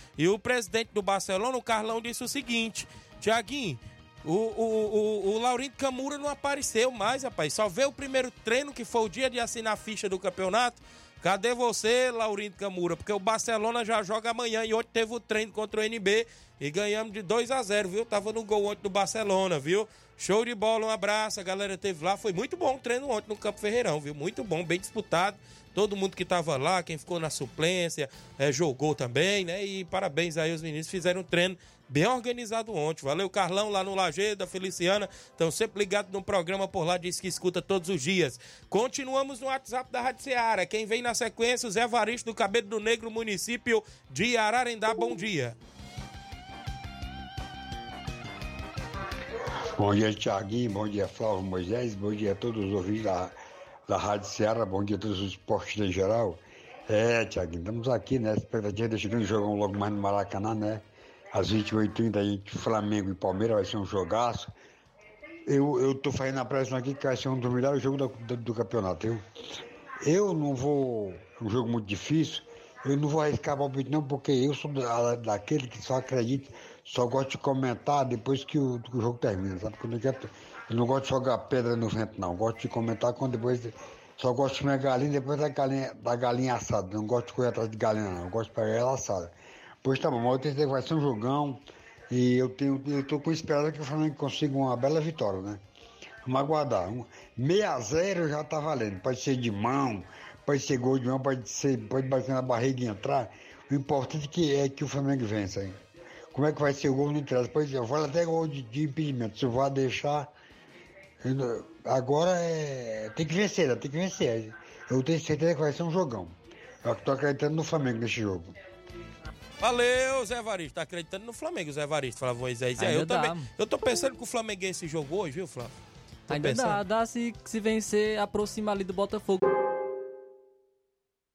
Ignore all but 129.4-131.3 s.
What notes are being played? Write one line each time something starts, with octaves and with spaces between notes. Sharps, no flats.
G4 G#4 C5